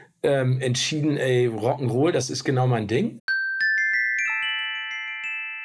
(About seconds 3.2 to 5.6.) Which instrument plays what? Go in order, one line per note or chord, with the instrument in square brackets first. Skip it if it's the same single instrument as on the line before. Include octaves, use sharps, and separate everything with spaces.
[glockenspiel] G6
A6
C7
B6
D7
A5 E6 G6 E7
F#7
F#7
D7
C7
D7
E7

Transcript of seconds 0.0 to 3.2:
ähm, entschieden, ey, Rock'n'Roll, das ist genau mein Ding?